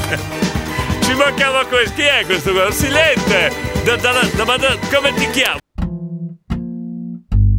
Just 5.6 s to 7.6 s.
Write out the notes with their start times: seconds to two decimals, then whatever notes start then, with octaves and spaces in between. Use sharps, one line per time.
5.78 E3 F3
6.50 F3 A#3
7.32 G1